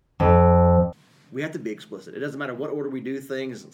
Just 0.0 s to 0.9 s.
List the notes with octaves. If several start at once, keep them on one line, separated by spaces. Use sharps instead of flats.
F2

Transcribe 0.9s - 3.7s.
we have to be explicit. It doesn't matter what order we do things.